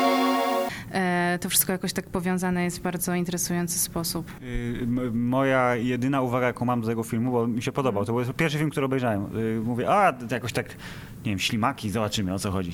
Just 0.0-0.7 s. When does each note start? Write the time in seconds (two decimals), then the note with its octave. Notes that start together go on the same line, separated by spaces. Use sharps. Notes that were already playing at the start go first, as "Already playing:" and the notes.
Already playing: C4 F#4 A#4 C#5 F5
0.36 C4
0.45 B3
0.52 A#3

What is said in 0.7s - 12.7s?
E, to wszystko jakoś tak powiązane jest w bardzo interesujący sposób. Y, moja jedyna uwaga, jaką mam do tego filmu, bo mi się podobał, to był pierwszy film, który obejrzałem. Y, mówię, a jakoś tak, nie wiem, ślimaki, zobaczymy o co chodzi.